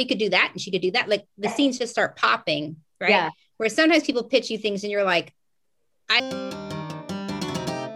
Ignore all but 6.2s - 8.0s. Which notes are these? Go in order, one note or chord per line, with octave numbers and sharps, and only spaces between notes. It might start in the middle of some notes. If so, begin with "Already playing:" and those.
Already playing: C4
G3
D#2 D4
D#3
D#2
G3
D2 D4
D4 F#4
C3
C4 D#4
A3 D#4 G4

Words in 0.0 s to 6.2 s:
could do that and she could do that like the scenes just start popping right yeah. where sometimes people pitch you things and you're like i